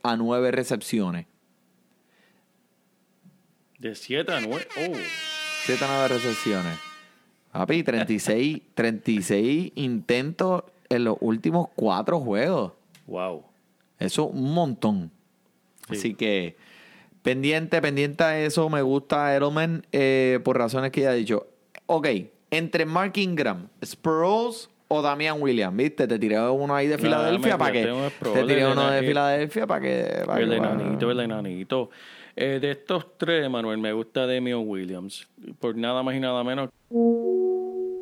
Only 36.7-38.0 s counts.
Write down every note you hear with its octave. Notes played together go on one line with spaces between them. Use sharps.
A#3
F#4